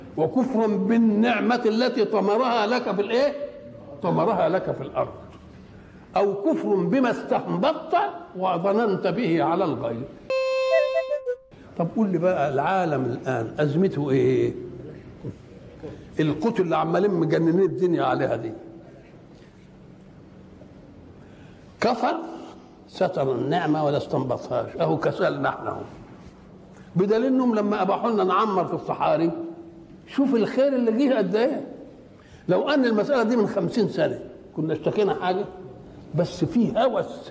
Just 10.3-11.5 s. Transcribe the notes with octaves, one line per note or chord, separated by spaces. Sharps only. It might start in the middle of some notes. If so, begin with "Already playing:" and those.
Already playing: C5
E5
D5
E5
D5
B4